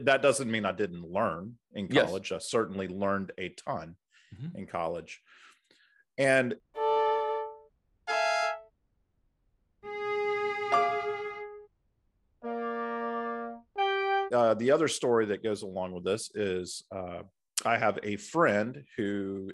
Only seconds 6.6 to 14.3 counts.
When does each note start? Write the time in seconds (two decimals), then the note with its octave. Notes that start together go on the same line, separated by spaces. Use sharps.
6.77 A4 D5
8.08 A4 E5 F5 G#5
9.86 G#4
10.72 F5 D6
12.45 A#3 D5
13.78 G4 G5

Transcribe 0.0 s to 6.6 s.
that doesn't mean I didn't learn in college. Yes. I certainly learned a ton mm-hmm. in college. And